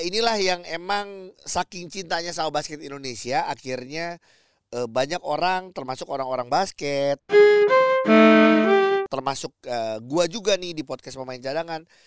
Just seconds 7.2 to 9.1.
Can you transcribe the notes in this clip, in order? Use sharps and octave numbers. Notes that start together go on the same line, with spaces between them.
G#4
C5
A3 D#4
G4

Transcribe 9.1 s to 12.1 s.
termasuk uh, gua juga nih di podcast pemain cadangan